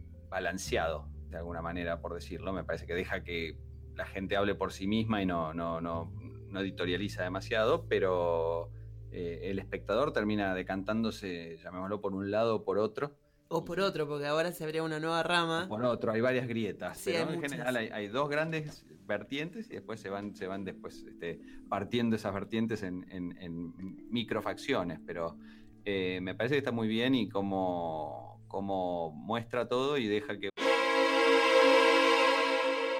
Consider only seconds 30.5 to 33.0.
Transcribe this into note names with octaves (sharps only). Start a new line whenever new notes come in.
C#4 E4 A#4 C5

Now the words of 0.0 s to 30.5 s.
balanceado, de alguna manera, por decirlo. Me parece que deja que la gente hable por sí misma y no, no, no, no editorializa demasiado, pero eh, el espectador termina decantándose, llamémoslo, por un lado o por otro. O por otro, porque ahora se abría una nueva rama. por otro, hay varias grietas. pero en general hay, dos grandes vertientes y después se van, se van después este, partiendo esas vertientes en, en, microfacciones. Pero eh, me parece que está muy bien y como, como muestra todo y deja que